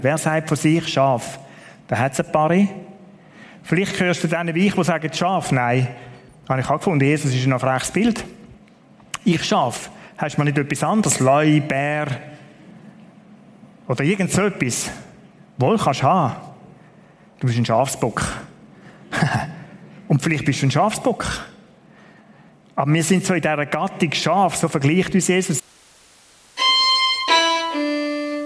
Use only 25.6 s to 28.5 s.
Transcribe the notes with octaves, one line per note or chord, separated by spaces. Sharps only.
C6
E4
D4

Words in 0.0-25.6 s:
Wer sagt von sich Schaf? Da hat es ein paar. Vielleicht hörst du denen wie ich, die sagen Schaf. Nein. Habe ich auch gefunden. Jesus ist ein freches Bild. Ich Schaf. Hast du mal nicht etwas anderes? Leu, Bär oder irgend so etwas? Wohl kannst du haben. Du bist ein Schafsbock. Und vielleicht bist du ein Schafsbock. Aber wir sind so in dieser Gattung Schaf, so vergleicht uns Jesus.